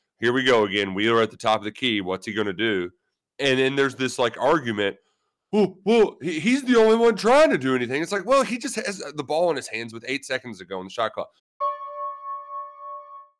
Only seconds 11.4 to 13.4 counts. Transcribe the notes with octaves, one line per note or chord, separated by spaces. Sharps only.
D5 C#6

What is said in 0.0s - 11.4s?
here we go again. Wheeler at the top of the key. What's he going to do? And then there's this like argument. Well, well, he's the only one trying to do anything. It's like, well, he just has the ball in his hands with eight seconds to go in the shot clock.